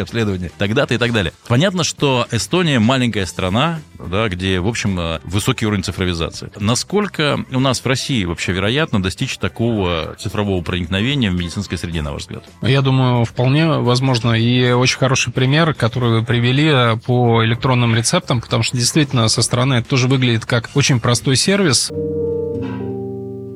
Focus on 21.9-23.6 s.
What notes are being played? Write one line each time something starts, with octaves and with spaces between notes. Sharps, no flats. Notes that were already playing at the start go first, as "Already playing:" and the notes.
Already playing: F#2 D#3 G3 D4 A#4 D5
A#4
A4
A#2 G3 C4
G4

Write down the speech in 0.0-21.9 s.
обследование, тогда-то и так далее. Понятно, что Эстония маленькая страна, да, где, в общем, э, высокий уровень цифровизации. Насколько у нас в России вообще вероятно достичь такого цифрового проникновения в медицинской среде, на ваш взгляд? Я думаю, вполне возможно. И очень хороший пример, который вы привели э, по электронным рецептам, потому что действительно со стороны это тоже выглядит как очень простой сервис.